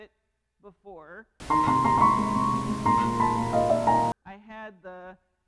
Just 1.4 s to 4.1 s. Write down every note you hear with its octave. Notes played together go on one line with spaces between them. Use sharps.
D#3 A#5 C6
C3 A#5 C6
C3 A#5 C6
C6
G#3 B5 C#6
G#3
C3
C3
G#3
A#2 A#5 C6
A#2
A#2 A5 B5
A#2
A#2 D#5 F5
A#2 D5 E5
A#2 G#5 A#5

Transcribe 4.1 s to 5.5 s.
I had the,